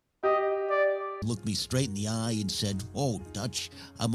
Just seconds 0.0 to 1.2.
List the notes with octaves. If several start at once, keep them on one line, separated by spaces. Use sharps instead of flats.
G4 D#5
D5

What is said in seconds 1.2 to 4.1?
looked me straight in the eye and said, Oh, Dutch, I'm